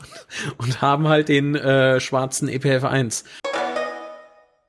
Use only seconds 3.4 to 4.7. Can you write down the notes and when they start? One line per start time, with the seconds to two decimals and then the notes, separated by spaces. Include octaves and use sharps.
3.44 C#5
3.53 E3 G#3 B3 D5
3.76 D#5